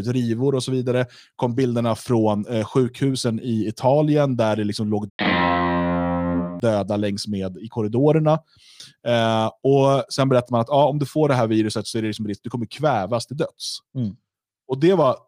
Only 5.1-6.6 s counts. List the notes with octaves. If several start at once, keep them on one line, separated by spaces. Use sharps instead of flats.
F2 G#2